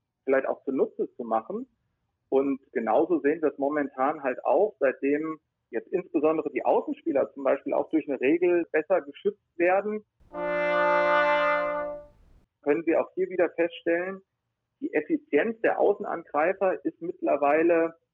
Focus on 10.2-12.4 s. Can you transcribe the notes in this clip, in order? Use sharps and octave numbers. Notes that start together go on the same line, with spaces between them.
F3 D4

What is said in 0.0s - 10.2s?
vielleicht auch zunutze zu machen. Und genauso sehen wir es momentan halt auch, seitdem jetzt insbesondere die Außenspieler zum Beispiel auch durch eine Regel besser geschützt werden,